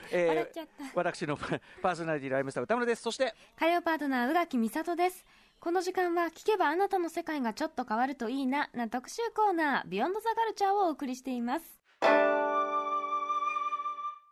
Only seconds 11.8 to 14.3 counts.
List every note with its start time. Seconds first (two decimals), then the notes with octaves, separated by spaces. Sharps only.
12.02 G3 A3 D4 D6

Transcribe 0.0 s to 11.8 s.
笑っちゃった。私のパーソナリティライムスター歌村です。そして火曜パートナー宇垣美里ですこの時間は聞けばあなたの世界がちょっと変わるといいなな特集コーナービヨンドザカルチャーをお送りしています。